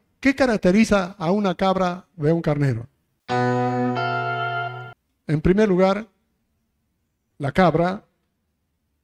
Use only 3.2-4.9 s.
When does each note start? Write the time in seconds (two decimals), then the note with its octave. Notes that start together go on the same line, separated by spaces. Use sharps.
3.30 B2 B3
3.97 A4 F5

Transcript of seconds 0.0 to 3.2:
¿qué caracteriza a una cabra de un carnero?